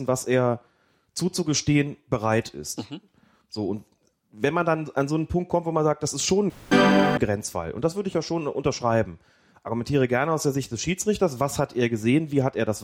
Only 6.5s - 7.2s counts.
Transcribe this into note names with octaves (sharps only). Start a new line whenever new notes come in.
D3 G3 B3 D4 G6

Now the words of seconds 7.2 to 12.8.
Grenzfall, und das würde ich ja schon unterschreiben, argumentiere gerne aus der Sicht des Schiedsrichters, was hat er gesehen, wie hat er das